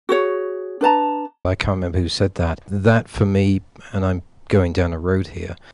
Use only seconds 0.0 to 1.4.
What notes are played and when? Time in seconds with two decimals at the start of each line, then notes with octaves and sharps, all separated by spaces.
0.09 F#4 G#4 C#5
0.81 D4 B4 A5 A#5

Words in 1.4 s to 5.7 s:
I can't remember who said that. That for me, and I'm going down a road here,